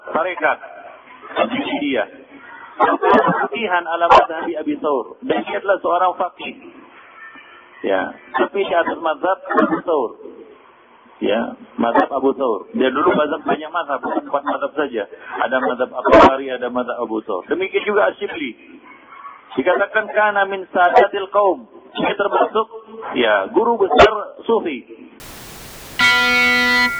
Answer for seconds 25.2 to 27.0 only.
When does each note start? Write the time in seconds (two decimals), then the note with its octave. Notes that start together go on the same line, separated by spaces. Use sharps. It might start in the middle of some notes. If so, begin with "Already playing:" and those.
26.00 B3 F6 B6 C#7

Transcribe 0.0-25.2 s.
tarekat. Dia. Fakihan ala madhabi Abi Thawr. Dan dia adalah seorang fakih. Ya, tapi di atas madhab Abu Thawr. Ya, madhab Abu Thawr. Dia dulu madhab banyak madhab, bukan empat madhab saja. Ada madhab Abu Hari, ada madhab Abu Thawr. Demikian juga Asyibli. Dikatakan kana min sadatil kaum. Dia termasuk ya guru besar sufi.